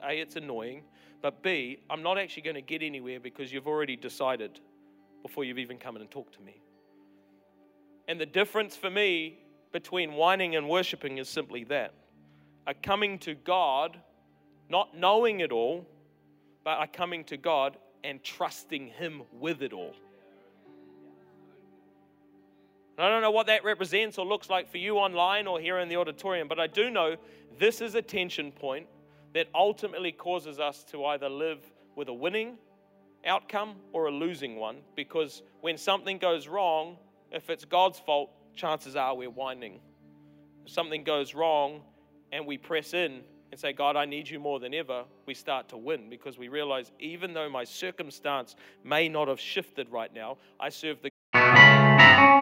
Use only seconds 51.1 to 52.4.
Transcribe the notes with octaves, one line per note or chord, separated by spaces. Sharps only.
B2 A3 B3
C#2 C#3 A3 F4 B5
G2 B3 C4 E5 A#5 B5
C#4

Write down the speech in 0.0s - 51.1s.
A, it's annoying, but B, I'm not actually going to get anywhere because you've already decided before you've even come in and talked to me. And the difference for me between whining and worshiping is simply that a coming to God, not knowing it all, but a coming to God and trusting Him with it all. I don't know what that represents or looks like for you online or here in the auditorium, but I do know this is a tension point that ultimately causes us to either live with a winning outcome or a losing one. Because when something goes wrong, if it's God's fault, chances are we're whining. If something goes wrong and we press in and say, God, I need you more than ever, we start to win because we realize even though my circumstance may not have shifted right now, I serve the